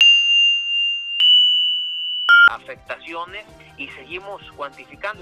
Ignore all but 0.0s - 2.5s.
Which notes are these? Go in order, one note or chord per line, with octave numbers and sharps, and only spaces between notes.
F7
F#7
F6